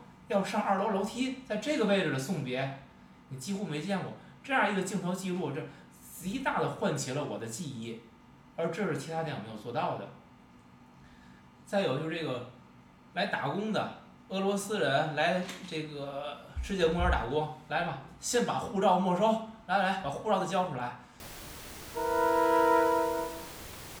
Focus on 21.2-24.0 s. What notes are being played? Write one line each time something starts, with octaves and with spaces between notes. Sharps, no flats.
E4 A#4 B4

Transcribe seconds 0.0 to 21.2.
要上二楼楼梯，在这个位置的送别，你几乎没见过这样一个镜头记录，这极大的唤起了我的记忆，而这是其他电影没有做到的。再有就是这个来打工的俄罗斯人来这个世界公园打工，来吧，先把护照没收，来来把护照都交出来。